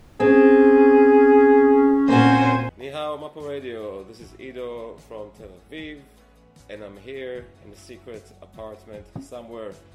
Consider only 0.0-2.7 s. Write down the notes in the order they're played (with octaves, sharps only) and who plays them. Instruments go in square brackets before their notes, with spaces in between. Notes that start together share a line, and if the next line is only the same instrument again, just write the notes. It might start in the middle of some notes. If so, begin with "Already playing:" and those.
[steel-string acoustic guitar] C4 [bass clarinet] C#4 [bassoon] G#4
[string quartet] A#2 C5 G#5 [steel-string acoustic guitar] A#3 C4 F#4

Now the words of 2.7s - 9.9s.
你好，Mapo Radio. This is Ido from Tel Aviv, and I'm here in a secret apartment somewhere